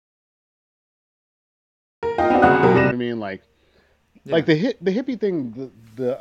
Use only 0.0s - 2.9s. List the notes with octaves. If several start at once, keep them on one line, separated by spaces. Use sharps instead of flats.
A#4
F4 D#5 F5 G5
B3 C4 D4 F#4
G1 C#3 F#4 F#5 D#6 F#6
B2 F#3 G4 A#4
C3 G3 A#6 E7